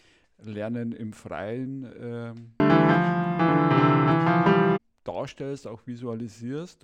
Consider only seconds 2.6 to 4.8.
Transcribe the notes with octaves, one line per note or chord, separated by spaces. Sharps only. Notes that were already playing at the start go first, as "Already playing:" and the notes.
Already playing: D3 G3 A3
E3
F3
E3
D3
C3
D3
E3
F3
G3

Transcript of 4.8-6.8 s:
darstellst, auch visualisierst.